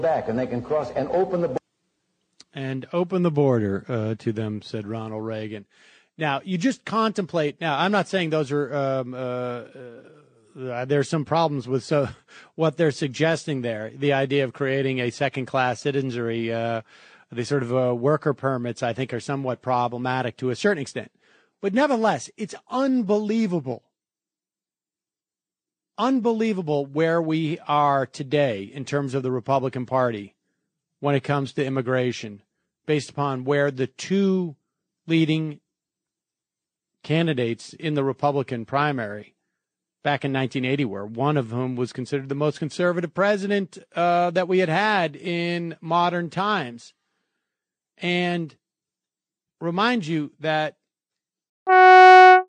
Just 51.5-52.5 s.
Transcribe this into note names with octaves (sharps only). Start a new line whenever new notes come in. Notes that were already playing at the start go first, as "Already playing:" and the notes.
F#4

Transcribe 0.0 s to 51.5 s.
back and they can cross and open the and open the border uh, to them, said Ronald Reagan. Now, you just contemplate. Now, I'm not saying those are. Um, uh, uh, there's some problems with so what they're suggesting there. The idea of creating a second class citizenry, the sort of uh, worker permits, I think, are somewhat problematic to a certain extent. But nevertheless, it's unbelievable, unbelievable where we are today in terms of the Republican Party when it comes to immigration, based upon where the two leading candidates in the Republican primary back in 1980 were, one of whom was considered the most conservative president uh, that we had had in modern times. And remind you that